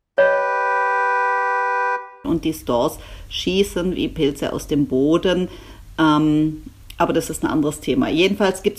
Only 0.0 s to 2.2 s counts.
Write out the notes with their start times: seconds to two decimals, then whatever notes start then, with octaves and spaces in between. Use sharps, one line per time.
0.18 G4 B4 C#5 D#5